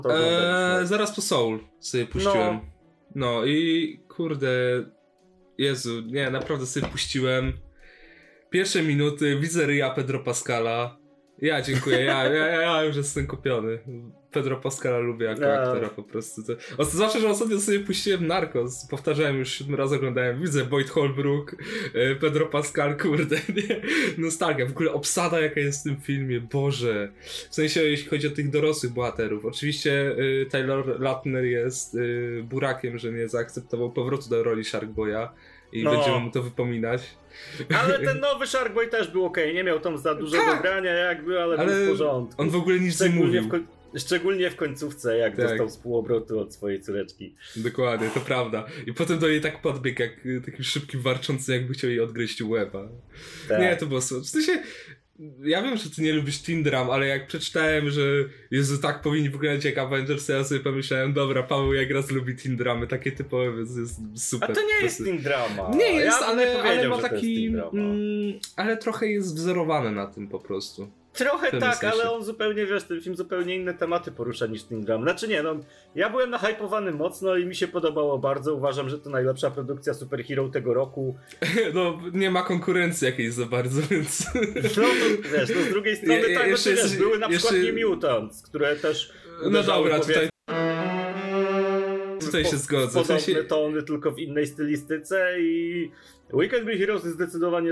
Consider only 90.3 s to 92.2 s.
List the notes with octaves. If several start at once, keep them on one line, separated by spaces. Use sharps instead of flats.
E3
F#3
G3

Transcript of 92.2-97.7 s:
tutaj się zgodzę. Podobne w sensie... tony, tylko w innej stylistyce i... Weekend Be Heroes jest zdecydowanie